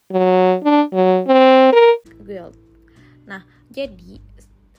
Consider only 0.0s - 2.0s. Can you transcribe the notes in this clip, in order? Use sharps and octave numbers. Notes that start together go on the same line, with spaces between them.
F#3
D4
F#3
C4
A#4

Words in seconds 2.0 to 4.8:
guilt Nah, jadi